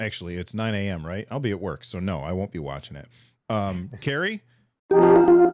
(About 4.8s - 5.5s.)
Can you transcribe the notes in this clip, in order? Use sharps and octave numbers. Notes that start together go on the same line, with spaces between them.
F3 C4 D#4 G4
G4
F4
F4